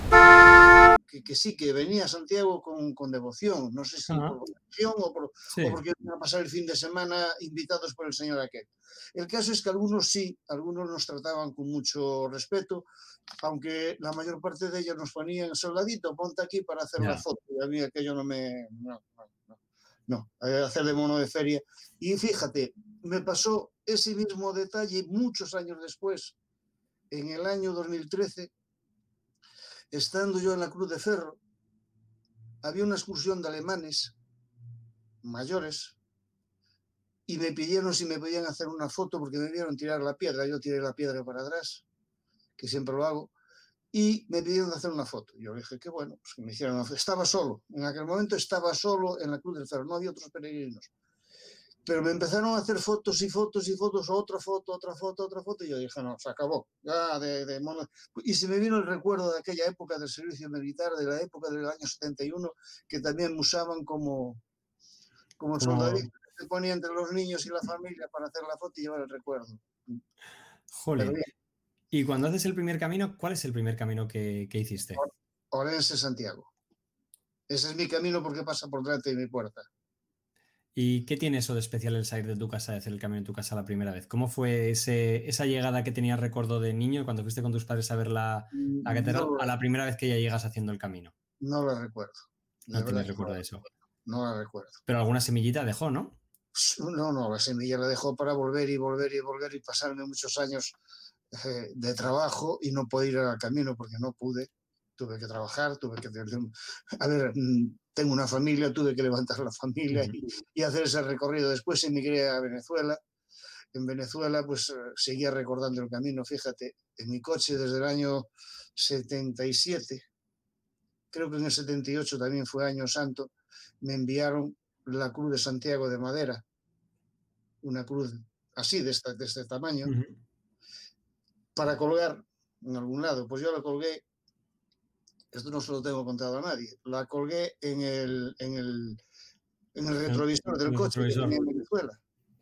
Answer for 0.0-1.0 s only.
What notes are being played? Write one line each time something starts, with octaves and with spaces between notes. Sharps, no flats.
F4 A4